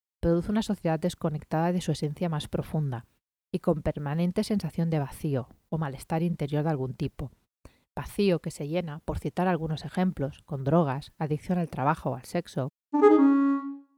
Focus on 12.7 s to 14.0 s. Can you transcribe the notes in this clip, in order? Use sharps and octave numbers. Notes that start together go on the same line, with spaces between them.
D4
G#4
D#4
C#4